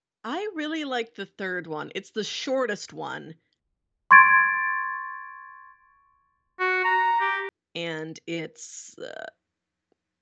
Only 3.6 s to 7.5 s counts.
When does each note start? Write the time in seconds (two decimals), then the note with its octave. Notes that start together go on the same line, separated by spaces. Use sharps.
4.11 C6 C#6 G#6 A6 D7
6.60 F#4
6.84 A#5
7.21 G4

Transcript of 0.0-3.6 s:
I really like the third one. It's the shortest one,